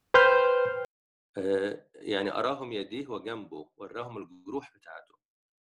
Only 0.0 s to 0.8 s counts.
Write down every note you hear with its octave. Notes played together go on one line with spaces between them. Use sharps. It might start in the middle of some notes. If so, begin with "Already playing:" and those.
B4 C5 G5 F6 G6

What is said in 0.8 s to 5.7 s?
آه، يعني أراهم يديه وجنبه وراهم الجروح بتاعته